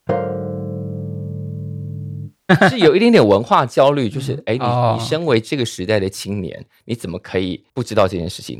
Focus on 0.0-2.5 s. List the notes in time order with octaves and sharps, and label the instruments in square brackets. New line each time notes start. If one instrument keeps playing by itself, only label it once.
[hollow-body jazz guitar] G#2 D3 F#3 A#4 C5 F5